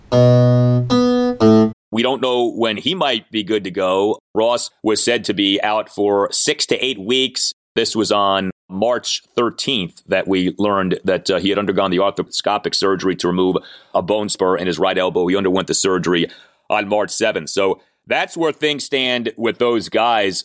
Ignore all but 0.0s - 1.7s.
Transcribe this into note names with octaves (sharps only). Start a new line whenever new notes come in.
B2
B3
A2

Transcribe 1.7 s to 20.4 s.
We don't know when he might be good to go. Ross was said to be out for six to eight weeks. This was on March 13th that we learned that uh, he had undergone the arthroscopic surgery to remove a bone spur in his right elbow. He underwent the surgery on March 7th. So that's where things stand with those guys.